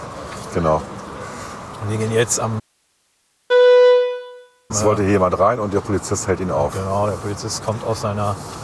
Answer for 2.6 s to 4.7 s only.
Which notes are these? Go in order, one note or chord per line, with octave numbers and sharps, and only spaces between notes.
B4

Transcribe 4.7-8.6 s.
Es Äh, wollte hier jemand rein und der Polizist hält ihn auf. genau, der Polizist kommt aus seiner